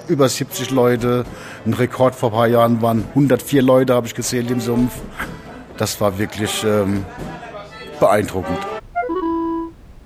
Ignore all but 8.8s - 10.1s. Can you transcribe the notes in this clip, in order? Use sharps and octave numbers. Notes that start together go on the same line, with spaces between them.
F5
B4
E4
F#4
E4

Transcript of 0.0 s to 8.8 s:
über 70 Leute, ein Rekord vor ein paar Jahren waren 104 Leute, habe ich gezählt im Sumpf. Das war wirklich ähm, beeindruckend,